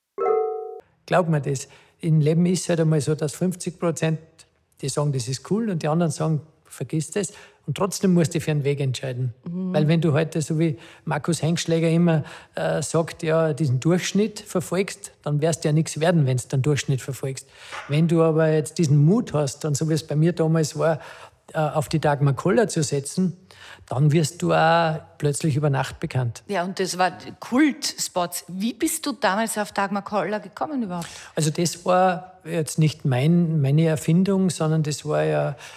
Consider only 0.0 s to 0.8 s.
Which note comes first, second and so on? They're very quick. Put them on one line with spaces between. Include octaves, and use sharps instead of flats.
G4 A#4 D#5 F#5 A4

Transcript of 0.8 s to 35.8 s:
glaub mir das im Leben ist es halt einmal so, dass 50 Prozent, die sagen, das ist cool und die anderen sagen, vergiss das. Und trotzdem musst du für einen Weg entscheiden. Mhm. Weil wenn du heute, so wie Markus Hengschläger immer äh, sagt, ja, diesen Durchschnitt verfolgst, dann wirst du ja nichts werden, wenn du den Durchschnitt verfolgst. Wenn du aber jetzt diesen Mut hast, und so wie es bei mir damals war, auf die Dagmar Koller zu setzen, dann wirst du auch plötzlich über Nacht bekannt. Ja, und das war Kultspots. Wie bist du damals auf Dagmar Koller gekommen überhaupt? Also das war jetzt nicht mein, meine Erfindung, sondern das war ja